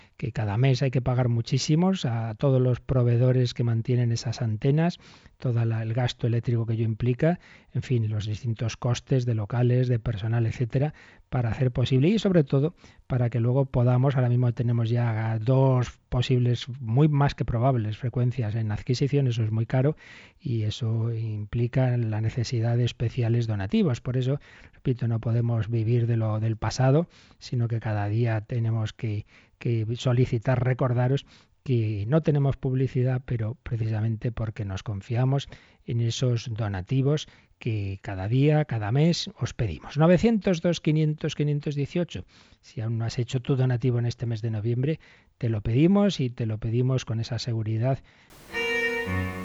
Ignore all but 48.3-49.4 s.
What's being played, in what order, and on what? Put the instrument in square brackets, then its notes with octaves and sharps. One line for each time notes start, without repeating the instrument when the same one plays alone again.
[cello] B3 A#4
F#2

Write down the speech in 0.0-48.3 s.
que cada mes hay que pagar muchísimos a todos los proveedores que mantienen esas antenas, todo el gasto eléctrico que ello implica, en fin, los distintos costes de locales, de personal, etcétera, para hacer posible y sobre todo para que luego podamos, ahora mismo tenemos ya dos posibles, muy más que probables frecuencias en adquisición, eso es muy caro y eso implica la necesidad de especiales donativos. Por eso, repito, no podemos vivir de lo del pasado, sino que cada día tenemos que, que solicitar, recordaros que no tenemos publicidad, pero precisamente porque nos confiamos en esos donativos que cada día, cada mes os pedimos. 902 500 518. Si aún no has hecho tu donativo en este mes de noviembre, te lo pedimos y te lo pedimos con esa seguridad